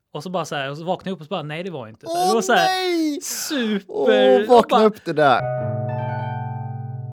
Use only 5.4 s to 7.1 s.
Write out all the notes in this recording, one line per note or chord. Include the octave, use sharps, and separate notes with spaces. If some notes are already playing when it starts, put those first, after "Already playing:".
Already playing: C3 D#5 F#5
A2 A3
A5
G5
F#5
G5